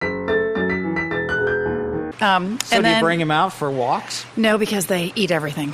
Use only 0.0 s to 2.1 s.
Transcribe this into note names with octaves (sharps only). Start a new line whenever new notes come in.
F#1 B6
A3 A6
F#2 A6
B6
E3
B6
E1 A6
F#6
E1
G6
D#2
D#3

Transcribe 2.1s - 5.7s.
Um, So do then you bring them out for walks? no, because they eat everything.